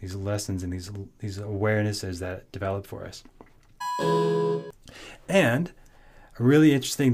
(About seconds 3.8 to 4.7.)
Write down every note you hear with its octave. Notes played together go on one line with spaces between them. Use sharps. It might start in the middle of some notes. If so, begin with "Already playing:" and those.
Already playing: G#5 B5
C#2 C#3 E3